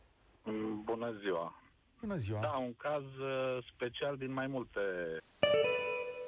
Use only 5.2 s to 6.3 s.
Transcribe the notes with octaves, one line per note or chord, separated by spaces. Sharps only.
D5
A4
B4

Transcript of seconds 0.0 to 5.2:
Bună ziua! Bună ziua! Da, un caz uh, special din mai multe